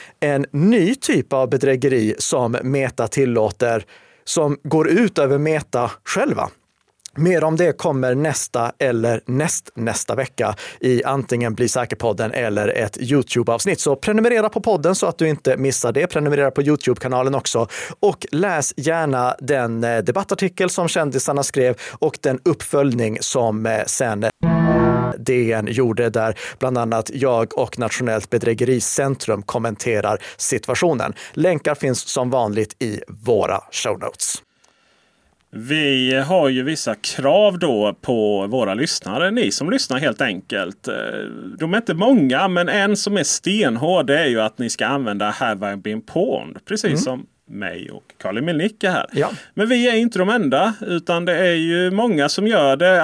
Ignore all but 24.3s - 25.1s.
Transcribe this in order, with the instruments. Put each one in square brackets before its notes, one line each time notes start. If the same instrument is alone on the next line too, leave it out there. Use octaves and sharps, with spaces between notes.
[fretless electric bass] E3 [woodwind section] A3
[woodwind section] C#2
B2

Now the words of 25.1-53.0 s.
DN gjorde där bland annat jag och Nationellt bedrägericentrum kommenterar situationen. Länkar finns som vanligt i våra show notes. Vi har ju vissa krav då på våra lyssnare. Ni som lyssnar helt enkelt. Eh, De är inte många men en som är stenhård är ju att ni ska använda Have I been pwned. Precis som mig och Carl Emil Nicke här. Ja. Men vi är inte de enda utan det är ju många som gör det.